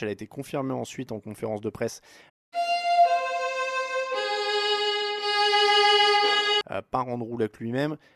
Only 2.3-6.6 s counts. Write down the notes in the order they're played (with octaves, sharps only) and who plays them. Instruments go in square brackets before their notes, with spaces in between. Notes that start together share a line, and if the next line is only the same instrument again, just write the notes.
[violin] F5
C5
G#4
G#4
G#4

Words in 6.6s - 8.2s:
par Andrew Luck lui-même.